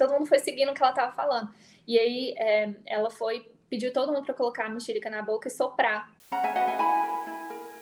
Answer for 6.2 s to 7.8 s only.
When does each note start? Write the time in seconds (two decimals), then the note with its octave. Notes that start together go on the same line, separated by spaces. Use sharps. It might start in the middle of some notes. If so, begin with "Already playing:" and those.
6.32 C#4 F#5 A#5
6.44 E5 G#5
6.56 F#4 B4 D#5 F#5
6.67 E5 G#5
6.79 E4 G#5 B5
7.03 A#4
7.27 E4
7.50 A#4